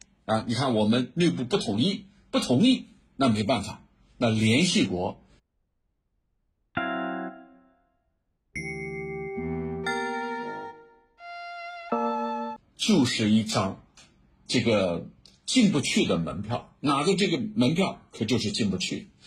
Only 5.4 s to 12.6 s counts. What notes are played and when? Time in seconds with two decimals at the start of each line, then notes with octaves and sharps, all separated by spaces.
6.77 F#3 C4 E4 F5
8.56 D2 E3 G4 C7 C#7
9.37 E2 A#3 B3
9.86 A#4 G5 F6 A6
10.40 G#1
11.21 F5
11.92 A#3 D5 A5 E6